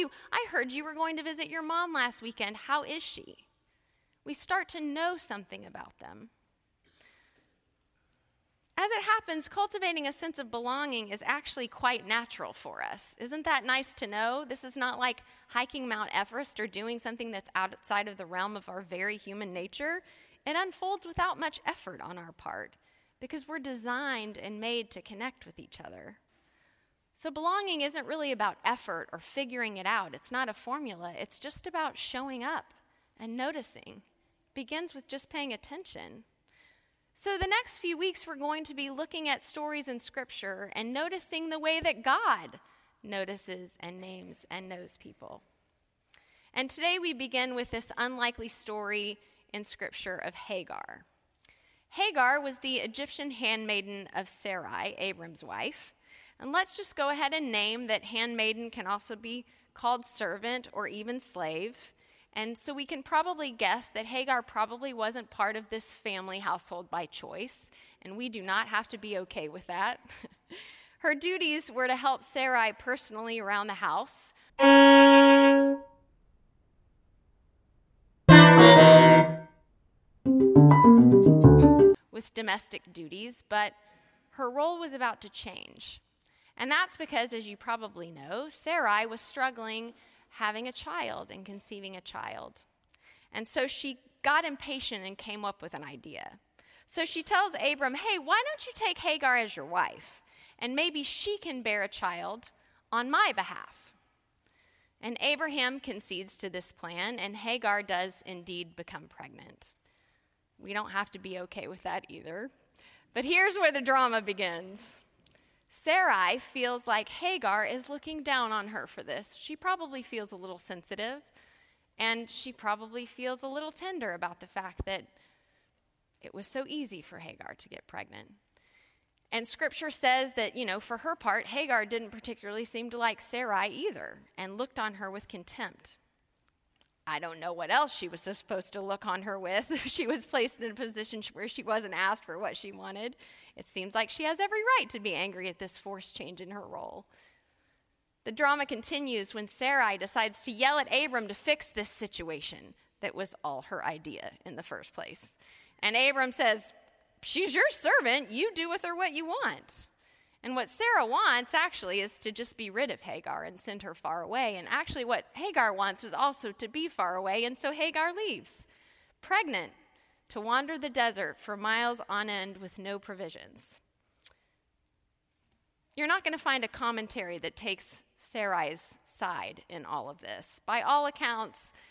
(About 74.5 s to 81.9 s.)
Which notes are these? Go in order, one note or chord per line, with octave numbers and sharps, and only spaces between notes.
C#4 A#4
E3 D4 E4 C5
A2 A#3 F#4
B2 D#3
C4
G4
D3
B5
A#3
B2
G3
D#3
D2
D4
G4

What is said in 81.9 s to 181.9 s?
with domestic duties, but her role was about to change. And that's because, as you probably know, Sarai was struggling having a child and conceiving a child. And so she got impatient and came up with an idea. So she tells Abram, hey, why don't you take Hagar as your wife? And maybe she can bear a child on my behalf. And Abraham concedes to this plan, and Hagar does indeed become pregnant. We don't have to be okay with that either. But here's where the drama begins. Sarai feels like Hagar is looking down on her for this. She probably feels a little sensitive, and she probably feels a little tender about the fact that it was so easy for Hagar to get pregnant. And scripture says that, you know, for her part, Hagar didn't particularly seem to like Sarai either and looked on her with contempt. I don't know what else she was supposed to look on her with she was placed in a position where she wasn't asked for what she wanted. It seems like she has every right to be angry at this forced change in her role. The drama continues when Sarai decides to yell at Abram to fix this situation that was all her idea in the first place. And Abram says, She's your servant. You do with her what you want. And what Sarah wants actually is to just be rid of Hagar and send her far away. And actually, what Hagar wants is also to be far away. And so Hagar leaves, pregnant, to wander the desert for miles on end with no provisions. You're not going to find a commentary that takes Sarai's side in all of this. By all accounts,